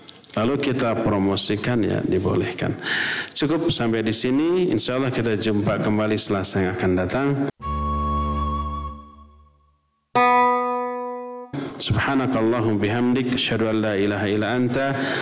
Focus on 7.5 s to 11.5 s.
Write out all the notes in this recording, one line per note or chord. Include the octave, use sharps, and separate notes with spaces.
D2 C#6
B3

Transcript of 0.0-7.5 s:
Lalu kita promosikan ya dibolehkan. Cukup sampai di sini. Insya Allah kita jumpa kembali selasa yang akan datang.